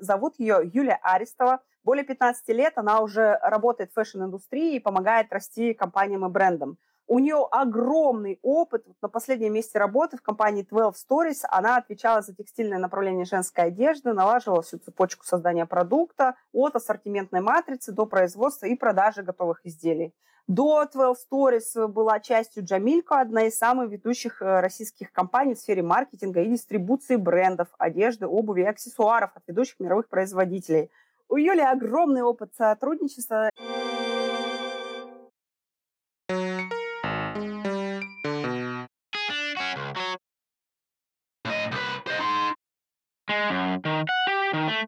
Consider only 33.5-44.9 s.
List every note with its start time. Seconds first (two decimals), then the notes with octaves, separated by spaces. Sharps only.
33.61 A#3 B3 G4 C5 D6 G6
36.29 F#3
36.59 C#7
36.71 A#4
37.03 G#1
37.35 G#3
37.65 G3
38.02 D7
38.24 D3
38.44 B2
39.15 G#4
39.30 D4
39.57 C#4 F#4
39.76 C#2
39.96 F#3 C#5
41.45 A2 D#5
41.72 C2 B4
42.07 C5 D#5
42.19 D#4 C6
43.29 G#3
43.50 F#2
43.85 D#3
44.09 F#5
44.27 G4
44.53 D#3
44.68 A3